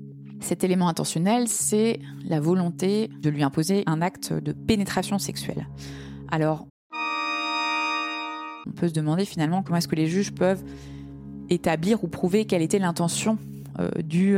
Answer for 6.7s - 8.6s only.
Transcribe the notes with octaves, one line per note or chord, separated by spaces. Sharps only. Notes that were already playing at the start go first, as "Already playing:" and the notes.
A#3 D4 D#4 A#5 D6 D#6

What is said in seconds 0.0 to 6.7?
Cet élément intentionnel, c'est la volonté de lui imposer un acte de pénétration sexuelle. Alors,